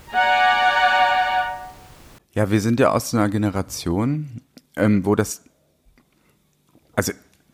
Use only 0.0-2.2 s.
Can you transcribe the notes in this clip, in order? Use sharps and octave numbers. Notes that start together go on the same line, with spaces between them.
D5 F#5 G#5 A#5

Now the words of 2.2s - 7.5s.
Ja, wir sind ja aus einer Generation, ähm, wo das, also